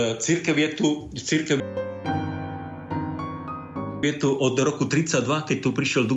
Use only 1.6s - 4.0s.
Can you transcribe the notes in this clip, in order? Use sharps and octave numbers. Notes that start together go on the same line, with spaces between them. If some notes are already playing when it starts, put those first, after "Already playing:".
Already playing: G2 G3 A#3 C#4 C5
C5
G1 F2 D#3 G5
G1 F2 D#3 A#5
C#6
D#6
G#1 G#2 G3 C#4 C#6